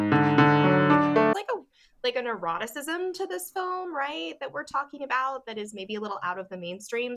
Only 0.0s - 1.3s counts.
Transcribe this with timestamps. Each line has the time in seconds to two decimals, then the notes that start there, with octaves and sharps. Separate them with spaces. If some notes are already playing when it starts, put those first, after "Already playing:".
Already playing: G#2
0.12 D3
0.38 D3
0.64 F#3
0.90 D4
1.16 A3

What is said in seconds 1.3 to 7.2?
like a like an eroticism to this film, right? That we're talking about that is maybe a little out of the mainstream.